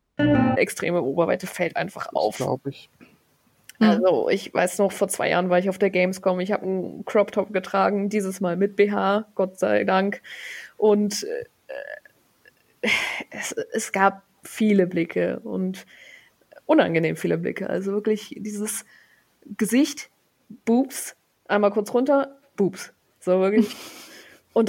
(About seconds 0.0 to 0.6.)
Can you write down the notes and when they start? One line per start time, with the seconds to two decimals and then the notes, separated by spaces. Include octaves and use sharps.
0.19 B1 D4
0.34 A#2 C4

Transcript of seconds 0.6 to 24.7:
extreme Oberweite fällt einfach auf. Glaube ich. Mhm. Also ich weiß noch, vor zwei Jahren war ich auf der Gamescom, ich habe einen Crop Top getragen, dieses Mal mit BH, Gott sei Dank. Und äh, es, es gab viele Blicke und unangenehm viele Blicke. Also wirklich dieses Gesicht, Boobs, einmal kurz runter, Boobs. So wirklich. Und